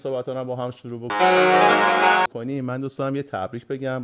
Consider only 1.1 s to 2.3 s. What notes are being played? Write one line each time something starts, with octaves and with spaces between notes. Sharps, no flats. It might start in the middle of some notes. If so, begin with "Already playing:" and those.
Already playing: G#2
F#3
D#3
G#2
G#3
G#2 A#3
G#3
F#3
A#3
F#3 G#3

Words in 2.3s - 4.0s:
بکنیم من دوست دارم یه تبریک بگم